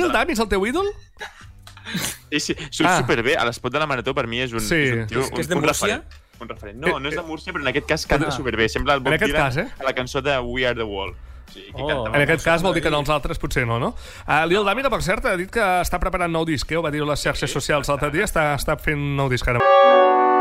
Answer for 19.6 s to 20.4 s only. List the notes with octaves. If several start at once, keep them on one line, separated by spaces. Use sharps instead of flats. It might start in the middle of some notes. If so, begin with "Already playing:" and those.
Already playing: G4 C#5
B3 D4 F#4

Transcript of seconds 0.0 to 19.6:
de la- Dami és el teu ídol? Sí, sí, surt Ah. superbé. A l'espot de la Marató per mi és un, Sí. és un, tio, És que un, és de un Múrcia? referent. Un referent. No, no és de Múrcia, però en aquest cas canta Ah. superbé. Sembla el Bob Dylan cas, eh? a la cançó de We Are The Wall. Sí, que Oh. En aquest cas vol dir que en els altres potser no, no? Uh, Lil Dami, que per cert, ha dit que està preparant nou disc, eh? Ho va dir a les xarxes socials l'altre dia, està, està fent nou disc ara